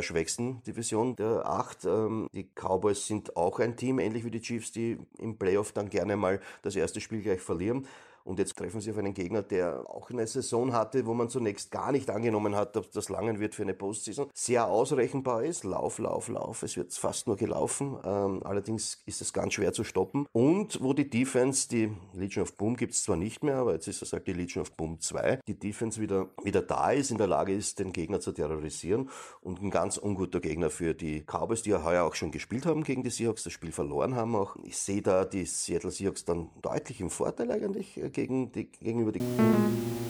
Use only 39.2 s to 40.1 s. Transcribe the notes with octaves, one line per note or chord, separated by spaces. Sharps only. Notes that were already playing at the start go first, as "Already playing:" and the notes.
Already playing: B2
A#2 A3
G#3